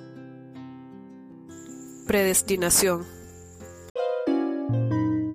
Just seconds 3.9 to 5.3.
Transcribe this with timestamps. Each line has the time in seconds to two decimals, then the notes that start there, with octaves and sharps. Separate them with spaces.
3.96 B4 C5 D#5 F5
4.27 C#4 E4 F#4 D5 G#5
4.69 A#2 C5
4.90 F#2 D#4 B5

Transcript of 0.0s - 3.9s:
Predestinación.